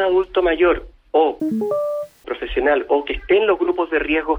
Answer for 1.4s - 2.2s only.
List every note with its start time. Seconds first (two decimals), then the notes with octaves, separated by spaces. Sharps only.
1.41 D#4
1.51 A3
1.61 G#4
1.71 D5